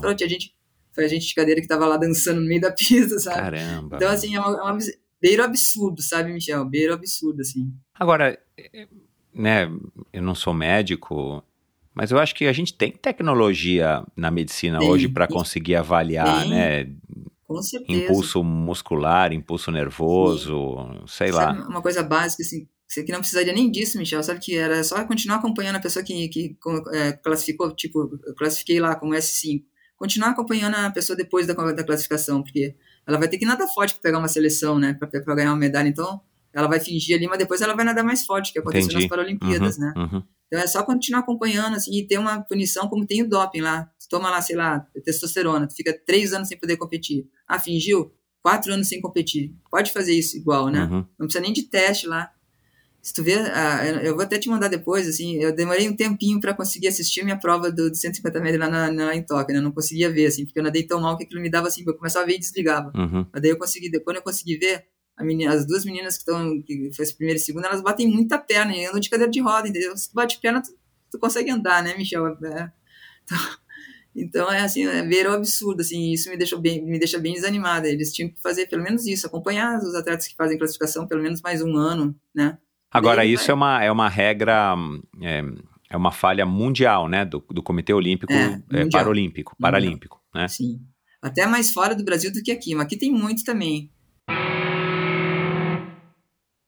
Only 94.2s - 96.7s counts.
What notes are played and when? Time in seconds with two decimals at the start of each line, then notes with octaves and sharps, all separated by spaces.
94.30 E3 F#3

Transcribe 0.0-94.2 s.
falou, tinha gente, foi a gente de cadeira que tava lá dançando no meio da pista, sabe? Caramba. Então, assim, é uma, é uma beiro absurdo, sabe, Michel? Beiro absurdo, assim. Agora, né, eu não sou médico, mas eu acho que a gente tem tecnologia na medicina Tem. hoje para conseguir avaliar, Tem. né, Com certeza. impulso muscular, impulso nervoso, sei lá. Sabe uma coisa básica, assim, você que não precisaria nem disso, Michel, sabe que era só continuar acompanhando a pessoa que, que é, classificou, tipo, eu classifiquei lá como S5. Continuar acompanhando a pessoa depois da, da classificação, porque ela vai ter que nadar forte para pegar uma seleção, né, para ganhar uma medalha. Então, ela vai fingir ali, mas depois ela vai nadar mais forte, que aconteceu Entendi. nas Paralimpíadas, Uhum, né? uhum. Então é só continuar acompanhando, assim, e ter uma punição como tem o doping lá. Tu toma lá, sei lá, testosterona, tu fica três anos sem poder competir. Ah, fingiu? Quatro anos sem competir. Pode fazer isso igual, né? Uhum. Não precisa nem de teste lá. Se tu vê, ah, eu vou até te mandar depois, assim, eu demorei um tempinho para conseguir assistir minha prova do, de 150 metros lá, na, na, em Tóquio, né? Eu não conseguia ver, assim, porque eu nadei tão mal que aquilo me dava, assim, eu começava a ver e desligava. Uhum. Mas daí eu consegui, quando eu consegui ver, menina- as duas meninas que estão, que foi esse primeiro e segundo, elas batem muita perna e andam de cadeira de roda, entendeu? Se tu bate perna, tu, tu consegue andar, né, Michel? É. Então, então, é assim, é, ver o absurdo, assim, isso me deixou bem, me deixa bem desanimada. Eles tinham que fazer pelo menos isso, acompanhar os atletas que fazem classificação pelo menos mais um ano, né? Agora, Daí isso vai- é uma, é uma regra, é, é uma falha mundial, né, do, do Comitê Olímpico É, é. Paralímpico, Mundial. Paralímpico, né? Sim. Até mais fora do Brasil do que aqui, mas aqui tem muito também.